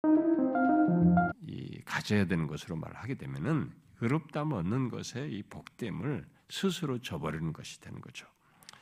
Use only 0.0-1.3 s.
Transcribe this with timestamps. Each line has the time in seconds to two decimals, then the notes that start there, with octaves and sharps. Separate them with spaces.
0.04 D#4
0.17 E4
0.39 C4
0.55 F5
0.69 D#4
0.88 F3
1.02 F2
1.17 F5